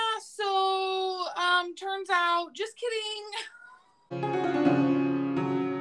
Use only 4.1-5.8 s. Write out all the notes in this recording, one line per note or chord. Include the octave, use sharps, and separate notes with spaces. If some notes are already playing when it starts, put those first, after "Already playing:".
Already playing: C#3 F3 C#4
G#4
F#4
F4
D4
C#3 F3 C#4
C#3 F#3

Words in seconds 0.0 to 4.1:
so um turns out just kidding.